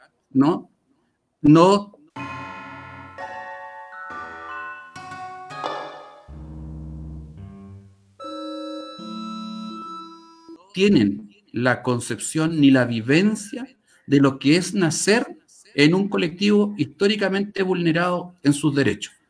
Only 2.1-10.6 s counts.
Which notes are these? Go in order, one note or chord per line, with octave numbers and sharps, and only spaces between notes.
C2 F#2 A5 C6 D#7
C#5 F#5 A5 A#6
E6 F#6
E2 D6
C6 F#6 E7
F#4
F#4
F#4 D#5 G#5
G#4 D5
C#2 D#3
G2
D#4 C5 C#5 E6
F#3 A3 E4
E4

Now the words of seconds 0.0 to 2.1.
¿no? No